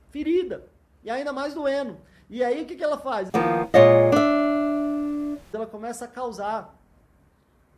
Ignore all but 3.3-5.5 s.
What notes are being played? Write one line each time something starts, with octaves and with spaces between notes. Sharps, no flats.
D#3 F3 A#3 B3
A#2 G#3 F4 C#5 D#5
D4 E5